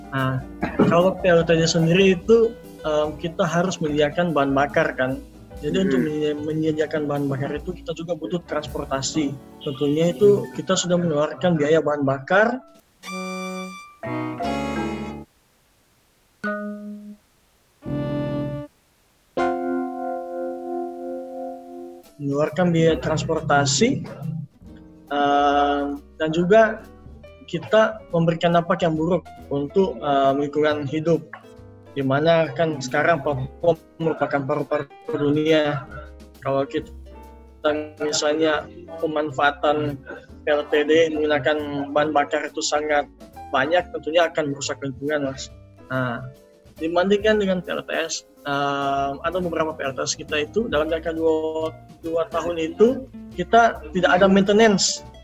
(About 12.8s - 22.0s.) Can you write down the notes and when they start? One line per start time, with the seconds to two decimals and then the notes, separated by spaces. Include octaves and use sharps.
13.03 F#3 D6
14.03 B2 D#4 E5
14.40 D2 C#4 G#4 B4 F5
14.76 G#3 D4 E4 A#4
16.44 G#3 D#5 D#6 F#6
17.86 E1 B1 C#3 D4
19.37 C4 F4 C5 F5 F#5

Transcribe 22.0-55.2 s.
mengeluarkan biaya transportasi, um, dan juga kita memberikan dampak yang buruk untuk um, lingkungan hidup. Di mana kan sekarang Papua merupakan paru-paru dunia kalau kita misalnya pemanfaatan PLTD menggunakan bahan bakar itu sangat banyak tentunya akan merusak lingkungan mas. Nah, dibandingkan dengan PLTS um, ada beberapa PLTS kita itu dalam jangka dua, dua tahun itu kita tidak ada maintenance